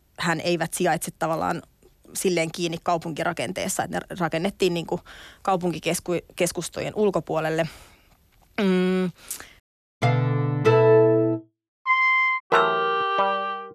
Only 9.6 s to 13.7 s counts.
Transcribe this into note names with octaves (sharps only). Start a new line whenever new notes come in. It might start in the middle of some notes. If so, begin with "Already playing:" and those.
B2 D3 F5
B2 E4 A4
C6
E3 F#3 A3 G4 A#4 C6 F6
G3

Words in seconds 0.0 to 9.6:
hän eivät sijaitse tavallaan silleen kiinni kaupunkirakenteessa, että ne rakennettiin niin kuin kaupunkikeskustojen ulkopuolelle. Mm,